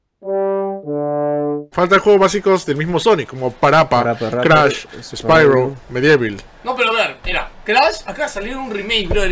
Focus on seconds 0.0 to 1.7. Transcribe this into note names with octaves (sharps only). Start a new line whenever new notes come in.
G3
D3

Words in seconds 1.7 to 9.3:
Faltan juegos básicos del mismo Sonic, como Parapa, Crash, Spyro. Spyro, Medieval. No, pero a ver, mira, Crash acaba de salir un remake, brother.